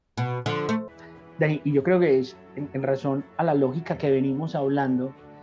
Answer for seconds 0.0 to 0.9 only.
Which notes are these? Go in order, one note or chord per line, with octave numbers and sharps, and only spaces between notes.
B2
D3 F3
A3